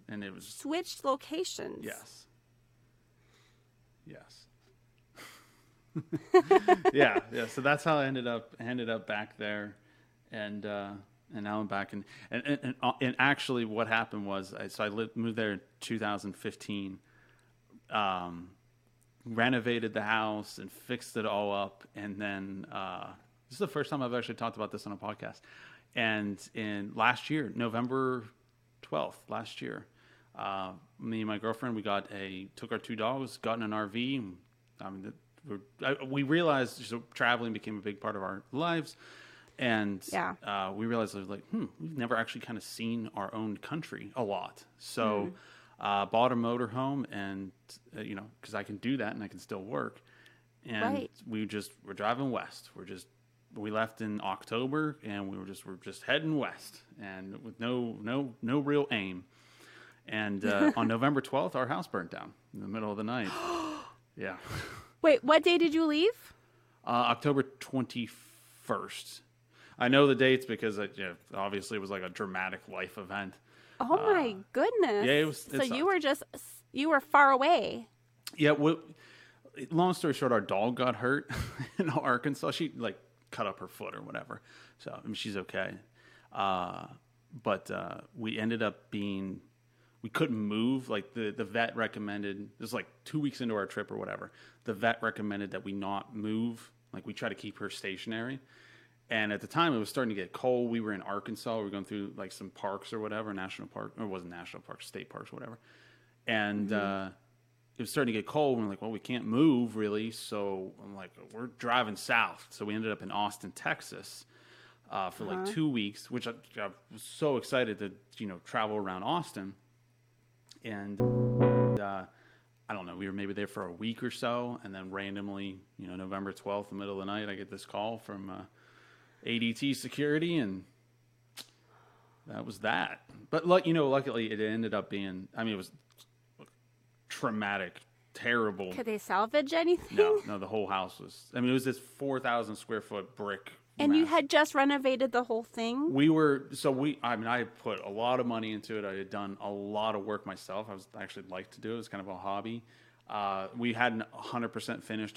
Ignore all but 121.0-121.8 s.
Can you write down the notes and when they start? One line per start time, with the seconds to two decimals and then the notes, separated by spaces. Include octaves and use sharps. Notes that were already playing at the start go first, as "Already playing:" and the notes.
Already playing: B2 A3 C#4 F#4 B4
121.39 B2 A3 C#4 F#4 B4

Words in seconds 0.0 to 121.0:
and it was switched locations. Yes. Yes. yeah, yeah. So that's how I ended up ended up back there, and uh, and now I'm back. And and, and, uh, and actually, what happened was, I, so I lived, moved there in 2015. Um, renovated the house and fixed it all up, and then uh, this is the first time I've actually talked about this on a podcast. And in last year, November 12th, last year, uh, me and my girlfriend we got a took our two dogs, got in an RV. I mean, the, we're, I, we realized so traveling became a big part of our lives, and Yeah. uh, we realized like, hmm, we've never actually kind of seen our own country a lot. So, uh, bought a motorhome, and uh, you know, because I can do that and I can still work, and Right. we just we're driving west. We're just we left in October, and we were just we're just heading west, and with no no no real aim. And uh, on November twelfth, our house burnt down in the middle of the night. yeah, Wait, what day did you leave? uh, October twenty first. I know the dates because it, yeah, obviously it was like a dramatic life event. Oh my goodness! Uh, yeah, it was- it so you were just you were far away. Yeah, well, long story short, our dog got hurt in Arkansas. She like cut up her foot or whatever. So I mean, she's okay. Uh, but uh, we ended up being we couldn't move. Like the the vet recommended. This was like two weeks into our trip or whatever. The vet recommended that we not move. Like we try to keep her stationary. And at the time, it was starting to get cold. We were in Arkansas. We were going through like some parks or whatever, national park, or it wasn't national parks, state parks, whatever. And uh, it was starting to get cold. And we're like, well, we can't move really. So I'm like, we're driving south. So we ended up in Austin, Texas, uh, for like two weeks, which I, I was so excited to you know travel around Austin. And